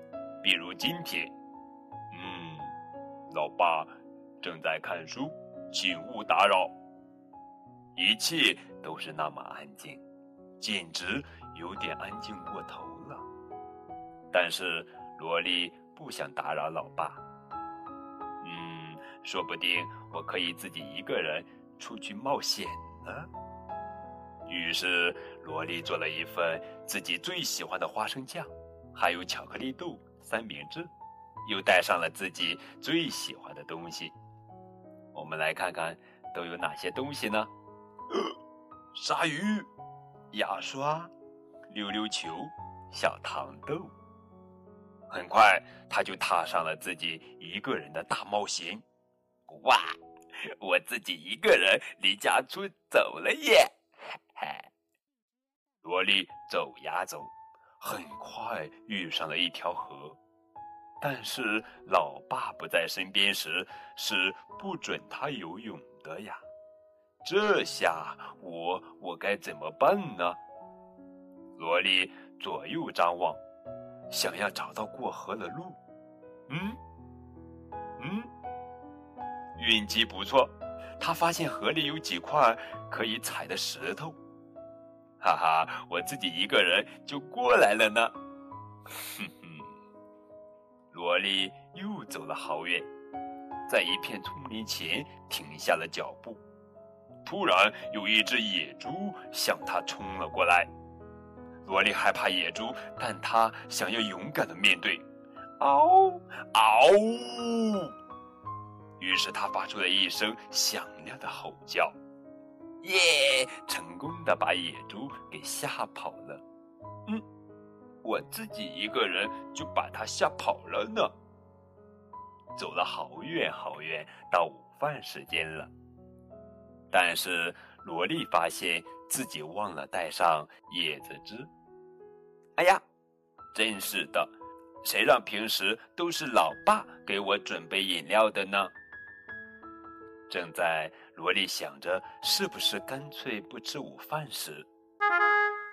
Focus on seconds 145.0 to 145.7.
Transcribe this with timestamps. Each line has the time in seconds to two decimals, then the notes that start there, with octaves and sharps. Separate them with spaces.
145.01 G#4
145.10 F4
145.19 G#4